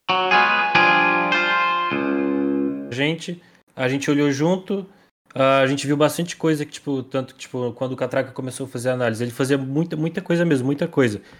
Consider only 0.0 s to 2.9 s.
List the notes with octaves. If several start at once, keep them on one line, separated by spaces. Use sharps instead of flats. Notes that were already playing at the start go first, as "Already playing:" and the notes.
F#3
G#3 B3 F4 G#4
F3 G3 D4 F4 G#4
F4 C5
C#2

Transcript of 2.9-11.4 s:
gente, a gente olhou junto, uh, a gente viu bastante coisa que, tipo, tanto que, tipo, quando o Catraca começou a fazer análise, ele fazia muita, muita coisa mesmo, muita coisa.